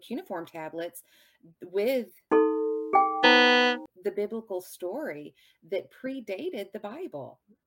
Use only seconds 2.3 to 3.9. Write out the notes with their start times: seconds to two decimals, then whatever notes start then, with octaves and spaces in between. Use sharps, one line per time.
2.31 D#4 A4 C6
2.93 G#4 G5
3.24 B3 D#4 C5 A#5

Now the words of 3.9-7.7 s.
the biblical story that predated the Bible.